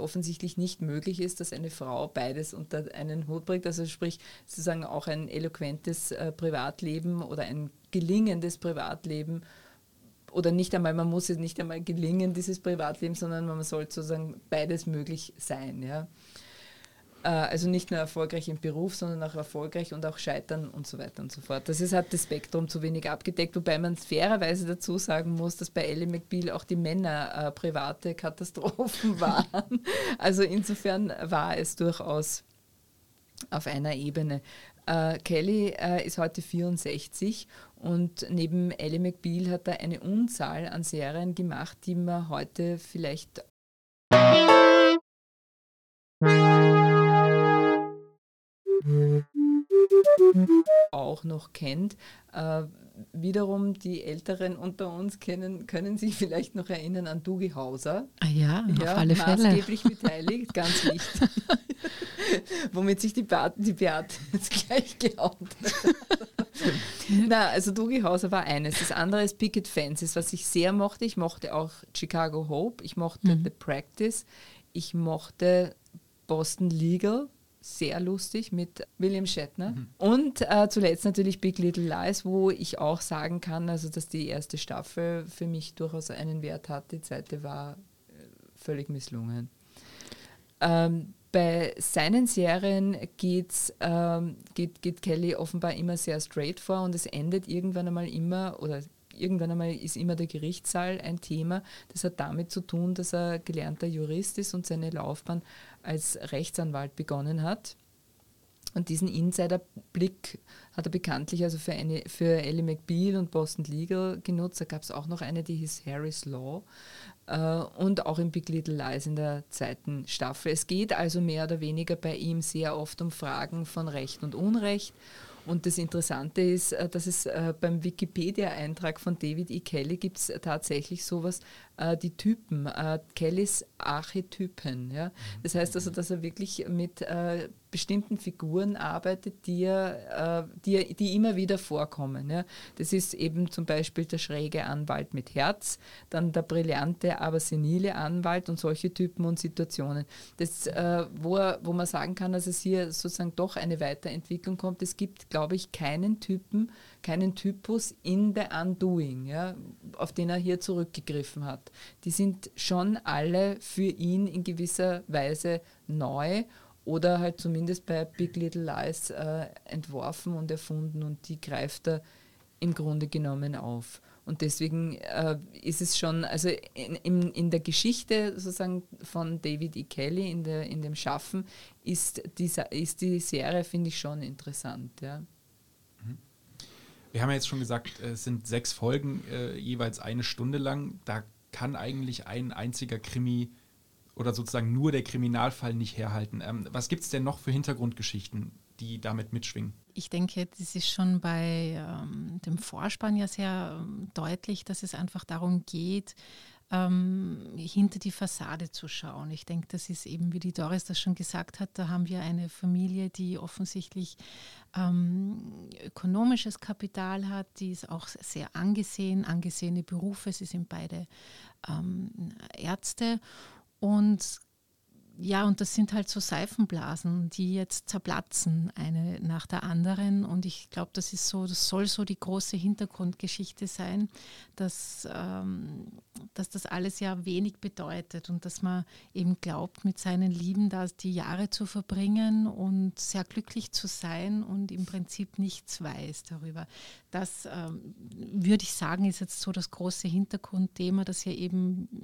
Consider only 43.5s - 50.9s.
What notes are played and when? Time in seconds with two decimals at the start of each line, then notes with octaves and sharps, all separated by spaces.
44.12 B2 F#3 D#5 G#5
44.31 E4
44.48 A4 C5 C#5
46.21 D#3 G#4
48.67 G4
48.83 D3
49.36 D4
49.72 G4
49.91 G4
50.05 D5
50.19 F#4
50.34 F#3
50.48 E4
50.67 D#5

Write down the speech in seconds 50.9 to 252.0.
auch noch kennt. Äh, wiederum die Älteren unter uns kennen, können sich vielleicht noch erinnern an Dougie Hauser. Ah ja, ja auf alle Fälle. Maßgeblich beteiligt, ganz wichtig. Womit sich die Beate, die Beate jetzt gleich gehauen Na, also Dougie Hauser war eines. Das andere ist Picket Fences, was ich sehr mochte. Ich mochte auch Chicago Hope, ich mochte mhm. The Practice, ich mochte Boston Legal, sehr lustig mit William Shatner. Mhm. Und äh, zuletzt natürlich Big Little Lies, wo ich auch sagen kann, also dass die erste Staffel für mich durchaus einen Wert hat. Die zweite war äh, völlig misslungen. Ähm, bei seinen Serien geht's, ähm, geht, geht Kelly offenbar immer sehr straight vor und es endet irgendwann einmal immer, oder irgendwann einmal ist immer der Gerichtssaal ein Thema. Das hat damit zu tun, dass er gelernter Jurist ist und seine Laufbahn als Rechtsanwalt begonnen hat. Und diesen Insiderblick hat er bekanntlich also für, eine, für Ellie McBeal und Boston Legal genutzt. Da gab es auch noch eine, die hieß Harris Law. Äh, und auch in Big Little Lies in der zweiten Staffel. Es geht also mehr oder weniger bei ihm sehr oft um Fragen von Recht und Unrecht und das Interessante ist, äh, dass es äh, beim Wikipedia-Eintrag von David E. Kelly gibt es tatsächlich sowas, äh, die Typen, Kellys Archetypen. Ja? Das heißt also, dass er wirklich mit bestimmten Figuren arbeitet, die, er, die, die immer wieder vorkommen. Das ist eben zum Beispiel der schräge Anwalt mit Herz, dann der brillante, aber senile Anwalt und solche Typen und Situationen. Das, wo, er, wo man sagen kann, dass es hier sozusagen doch eine Weiterentwicklung kommt. Es gibt glaube ich, keinen Typen, keinen Typus in The Undoing, ja, auf den er hier zurückgegriffen hat. Die sind schon alle für ihn in gewisser Weise neu oder halt zumindest bei Big Little Lies äh, entworfen und erfunden und die greift er im Grunde genommen auf. Und deswegen äh, ist es schon, also in, in, in, der Geschichte sozusagen von David E. Kelly, in, der, in dem Schaffen, ist die, ist die Serie, finde ich, schon interessant. Ja. Mhm. Wir haben ja jetzt schon gesagt, es sind sechs Folgen, äh, jeweils eine Stunde lang. Da kann eigentlich ein einziger Krimi oder sozusagen nur der Kriminalfall nicht herhalten. Ähm, was gibt es denn noch für Hintergrundgeschichten, die damit mitschwingen? Ich denke, das ist schon bei ähm, dem Vorspann ja sehr ähm, deutlich, dass es einfach darum geht, ähm, hinter die Fassade zu schauen. Ich denke, das ist eben, wie die Doris das schon gesagt hat, da haben wir eine Familie, die offensichtlich ähm, ökonomisches Kapital hat, die ist auch sehr angesehen, angesehene Berufe, sie sind beide ähm, Ärzte und ja, und das sind halt so Seifenblasen, die jetzt zerplatzen, eine nach der anderen. Und ich glaube, das ist so, das soll so die große Hintergrundgeschichte sein, dass, ähm, dass das alles ja wenig bedeutet und dass man eben glaubt, mit seinen Lieben da die Jahre zu verbringen und sehr glücklich zu sein und im Prinzip nichts weiß darüber. Das ähm, würde ich sagen, ist jetzt so das große Hintergrundthema, das ja eben